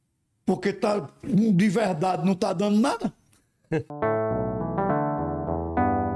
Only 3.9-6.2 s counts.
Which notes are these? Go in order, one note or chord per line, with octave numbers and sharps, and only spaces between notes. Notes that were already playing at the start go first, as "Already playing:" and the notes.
Already playing: D3
A2 A3
B1
E3
G3
D3 A3
E2
E2
G2 B3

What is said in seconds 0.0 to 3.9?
Porque tá, de verdade não tá dando nada.